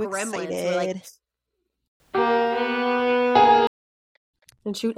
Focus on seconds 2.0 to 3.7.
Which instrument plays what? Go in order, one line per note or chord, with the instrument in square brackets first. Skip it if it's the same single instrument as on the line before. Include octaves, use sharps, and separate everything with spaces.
[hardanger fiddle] A#3 [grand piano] G4
[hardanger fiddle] B3
[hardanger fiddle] A#3 [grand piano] G#4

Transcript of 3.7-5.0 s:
and shoot